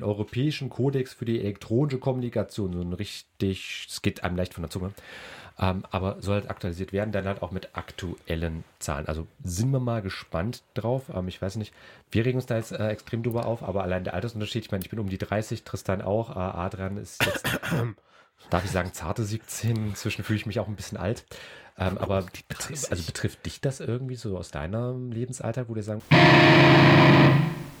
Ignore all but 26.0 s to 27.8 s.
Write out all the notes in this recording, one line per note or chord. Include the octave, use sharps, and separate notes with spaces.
C#3 E3 D#4 F4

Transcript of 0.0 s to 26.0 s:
Europäischen Kodex für die elektronische Kommunikation. So ein richtig, es geht einem leicht von der Zunge. Ähm, aber soll halt aktualisiert werden, dann halt auch mit aktuellen Zahlen. Also sind wir mal gespannt drauf. Ähm, ich weiß nicht, wir regen uns da jetzt äh, extrem drüber auf, aber allein der Altersunterschied, ich meine, ich bin um die 30, Tristan auch, äh, Adrian ist jetzt darf ich sagen, zarte 17. Inzwischen fühle ich mich auch ein bisschen alt. Ähm, aber betri- also betrifft dich das irgendwie so aus deinem Lebensalltag, wo du sagen